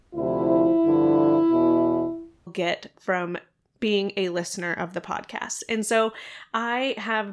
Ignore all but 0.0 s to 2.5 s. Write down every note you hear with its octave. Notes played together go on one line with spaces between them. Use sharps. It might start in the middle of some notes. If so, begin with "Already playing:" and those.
D2 C3 F3 E4
G2 D3 F3
E2 B2